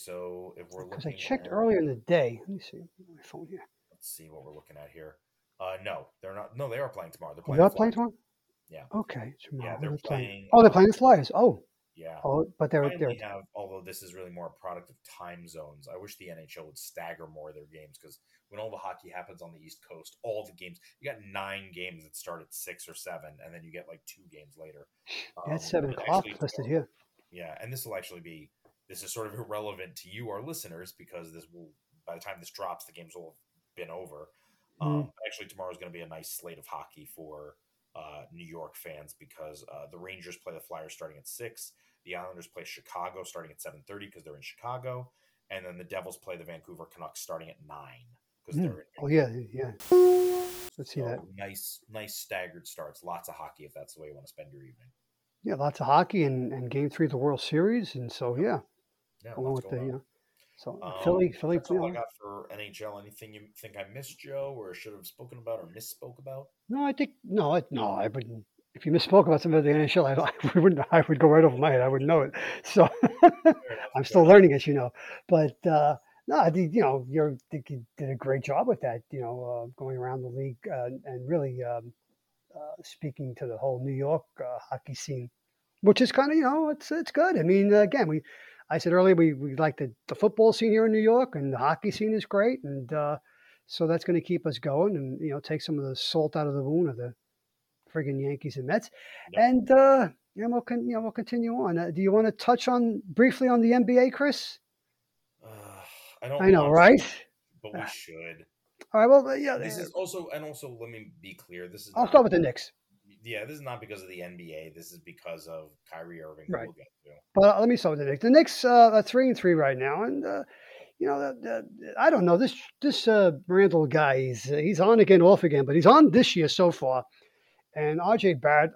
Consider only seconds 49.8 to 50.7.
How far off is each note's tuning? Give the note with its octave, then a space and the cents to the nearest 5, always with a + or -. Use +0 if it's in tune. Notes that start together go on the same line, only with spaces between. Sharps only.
F#4 -40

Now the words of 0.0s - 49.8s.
So if we're because I checked at, earlier in the day. Let me see my phone here. Let's see what we're looking at here. Uh, no, they're not. No, they are playing tomorrow. They're playing. They're playing tomorrow. Yeah. Okay. Tomorrow. Yeah, they're, they're playing. playing. Oh, they're playing the Flyers. Oh. Yeah. Oh, but they're, they're have, although this is really more a product of time zones. I wish the NHL would stagger more of their games because when all the hockey happens on the East Coast, all the games you got nine games that start at six or seven, and then you get like two games later. Um, That's seven o'clock listed here. Yeah, and this will actually be this is sort of irrelevant to you, our listeners, because this will by the time this drops, the games will have been over. Mm. Um, actually, tomorrow is going to be a nice slate of hockey for uh, New York fans because uh, the Rangers play the Flyers starting at six. The Islanders play Chicago starting at seven thirty because they're in Chicago, and then the Devils play the Vancouver Canucks starting at nine because mm. they're. In oh yeah, yeah.